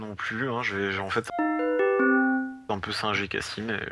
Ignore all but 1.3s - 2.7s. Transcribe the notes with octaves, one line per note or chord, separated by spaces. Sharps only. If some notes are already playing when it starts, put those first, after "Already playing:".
Already playing: F5
D#4
B4
G4
C4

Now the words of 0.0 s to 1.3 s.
non plus, hein. j'ai en fait